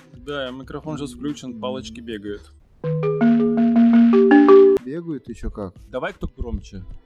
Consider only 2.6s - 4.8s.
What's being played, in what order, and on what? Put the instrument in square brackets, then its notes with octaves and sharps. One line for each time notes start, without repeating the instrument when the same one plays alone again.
[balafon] D#3
G#4
A#3
G#4
A#3
A#3
A#3
G4
D4
G4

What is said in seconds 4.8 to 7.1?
Бегают еще как? Давай кто громче.